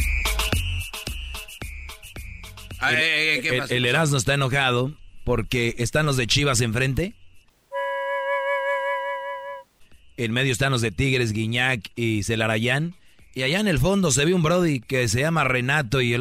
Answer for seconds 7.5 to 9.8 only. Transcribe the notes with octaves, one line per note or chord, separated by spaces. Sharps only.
C#5 B5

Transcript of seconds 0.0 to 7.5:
El, eh, el Erasmo está enojado porque están los de Chivas enfrente,